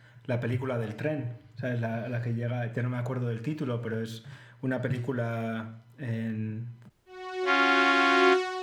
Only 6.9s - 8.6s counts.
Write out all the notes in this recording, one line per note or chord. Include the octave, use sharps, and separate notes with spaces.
F#4
C#4 F4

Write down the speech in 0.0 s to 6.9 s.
la película del tren, ¿sabes? La, la, que llega, ya no me acuerdo del título, pero es una película en